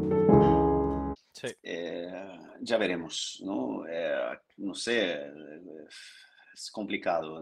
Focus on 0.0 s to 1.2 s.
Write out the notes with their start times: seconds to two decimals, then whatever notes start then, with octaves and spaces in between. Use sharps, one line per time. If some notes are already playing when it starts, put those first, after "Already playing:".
Already playing: F#2 D#3 F#3 A3
0.11 A4
0.29 C#2 C#3 E3 G#3 G#4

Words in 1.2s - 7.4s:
Sí. Eh, ya veremos, ¿no? Eh, no sé, eh, es complicado.